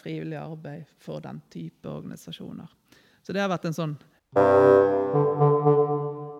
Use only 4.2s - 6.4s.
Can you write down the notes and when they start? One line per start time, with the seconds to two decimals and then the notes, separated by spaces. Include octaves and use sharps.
4.35 G2 C3
5.14 D3
5.40 D3
5.66 D3